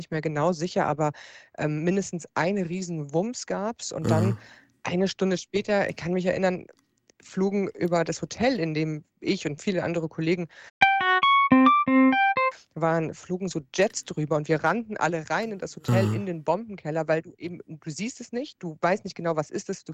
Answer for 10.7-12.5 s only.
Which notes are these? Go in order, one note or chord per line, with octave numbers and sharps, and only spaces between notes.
G5
F#4
C#6
C4
D6
C4
G5
C5